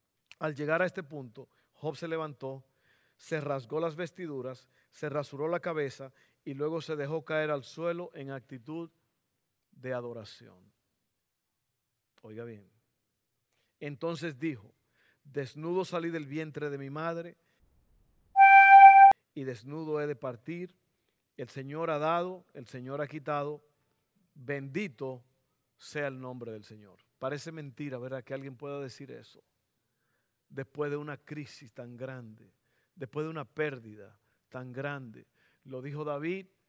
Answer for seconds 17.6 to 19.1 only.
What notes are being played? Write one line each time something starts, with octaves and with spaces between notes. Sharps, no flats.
G5